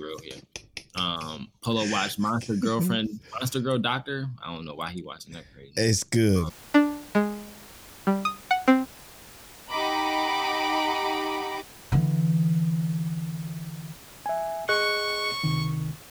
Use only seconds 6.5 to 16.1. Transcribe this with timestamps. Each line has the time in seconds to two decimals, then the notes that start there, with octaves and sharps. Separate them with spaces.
6.74 D4
7.15 G#3
8.07 G3
8.25 D#6
8.51 F#5
8.68 C4
9.70 D#4 G4 F#5 A#5 B5 D6
11.92 D3 E3
14.26 E5 G#5
14.69 G#4 D#5 C#6 F#6
15.44 C#2 C3 D#3